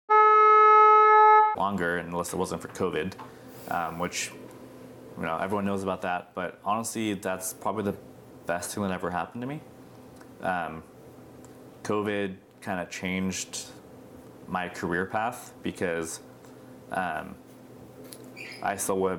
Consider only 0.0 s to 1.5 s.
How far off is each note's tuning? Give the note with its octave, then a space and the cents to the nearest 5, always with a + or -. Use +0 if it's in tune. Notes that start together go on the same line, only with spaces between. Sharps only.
A4 -45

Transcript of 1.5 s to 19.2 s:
longer, unless it wasn't for COVID, um, which you know everyone knows about that. But honestly, that's probably the best thing that ever happened to me. Um, COVID kind of changed my career path because um, I still would have